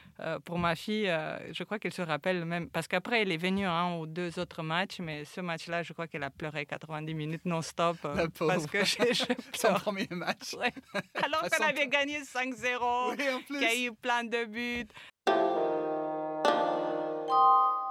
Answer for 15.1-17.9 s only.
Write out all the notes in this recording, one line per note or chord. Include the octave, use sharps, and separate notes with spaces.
A2 F3 G4
D#3
F3 D4
G5 C6 D#6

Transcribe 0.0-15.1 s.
euh, pour ma fille, euh, je crois qu'elle se rappelle même, parce qu'après, elle est venue un ou deux autres matchs, mais ce match-là, je crois qu'elle a pleuré 90 minutes non-stop. Euh, parce que Son premier match. Alors qu'elle avait gagné 5-0, qu'il y a eu plein de buts.